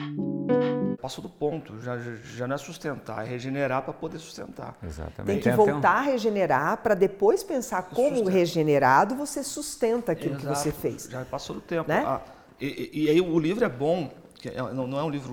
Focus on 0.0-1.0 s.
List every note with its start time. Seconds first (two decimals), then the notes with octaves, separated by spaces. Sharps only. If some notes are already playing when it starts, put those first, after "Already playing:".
Already playing: D3
0.17 G3 C#4 E4
0.49 D3 B3
0.81 G3 B3